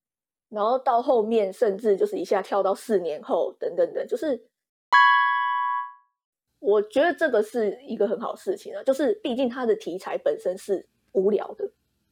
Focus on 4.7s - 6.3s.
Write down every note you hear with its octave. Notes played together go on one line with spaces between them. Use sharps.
B5 C#6 G#6